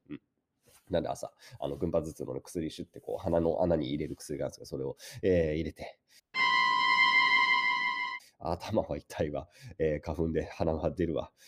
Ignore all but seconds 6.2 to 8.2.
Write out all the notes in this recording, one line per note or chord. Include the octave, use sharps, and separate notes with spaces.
B5 C6